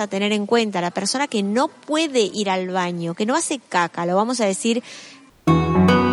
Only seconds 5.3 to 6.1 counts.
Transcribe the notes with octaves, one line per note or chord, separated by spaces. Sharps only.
E2 E3 F#4
F#2 F#3
B3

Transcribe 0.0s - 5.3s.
a tener en cuenta. La persona que no puede ir al baño, que no hace caca, lo vamos a decir